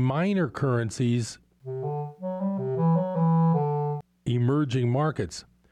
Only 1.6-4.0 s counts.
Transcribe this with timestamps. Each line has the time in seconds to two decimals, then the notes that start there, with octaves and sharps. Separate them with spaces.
1.64 C3
1.83 D3
2.21 F#3
2.40 G3
2.58 C3
2.77 E3
2.96 F#3
3.15 E3
3.54 D3